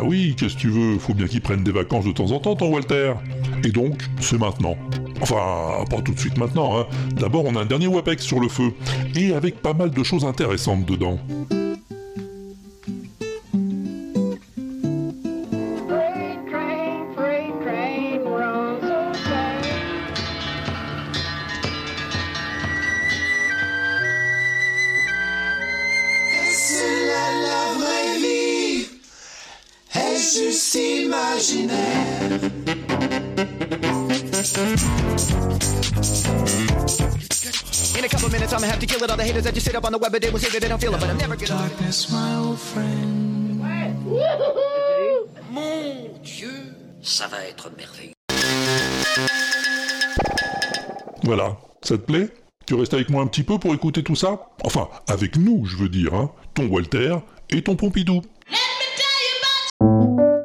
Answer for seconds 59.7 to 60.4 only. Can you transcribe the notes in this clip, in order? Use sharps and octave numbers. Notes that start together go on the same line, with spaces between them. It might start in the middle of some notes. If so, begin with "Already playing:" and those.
A2
B3
D4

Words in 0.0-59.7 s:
oui, qu'est-ce que tu veux? Faut bien qu'il prenne des vacances de temps en temps, ton Walter. Et donc, c'est maintenant. Enfin, pas tout de suite maintenant, hein. D'abord, on a un dernier WAPEX sur le feu et avec pas mal de choses intéressantes dedans. It. All the haters that just sit up on the web, but they will say that they don't feel it, but I'm never gonna. Darkness, my old friend Mon Dieu, ça va être merveilleux. Voilà, ça te plaît? Tu restes avec moi un petit peu pour écouter tout ça? Enfin, avec nous, je veux dire, hein. Ton Walter et ton Pompidou.